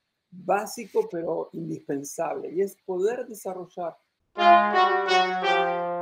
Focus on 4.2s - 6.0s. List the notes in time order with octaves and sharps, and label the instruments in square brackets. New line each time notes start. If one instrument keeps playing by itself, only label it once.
[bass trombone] G#3 [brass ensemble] F4
[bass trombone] G3 [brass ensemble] F#4
[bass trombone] F#3 [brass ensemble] F#4
[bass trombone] F3 [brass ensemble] G4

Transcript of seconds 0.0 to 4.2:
básico pero indispensable y es poder desarrollar